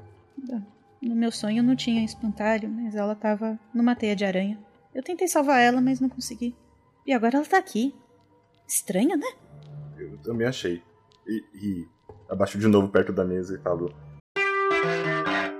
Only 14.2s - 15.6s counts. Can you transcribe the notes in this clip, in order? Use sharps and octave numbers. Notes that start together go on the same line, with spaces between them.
G4
E4
E3
D#3
F#2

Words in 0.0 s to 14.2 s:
No meu sonho não tinha espantalho, mas ela tava numa teia de aranha. Eu tentei salvar ela, mas não consegui. E agora ela tá aqui. Estranho, né? Eu também achei. E, e abaixo de novo perto da mesa e falo: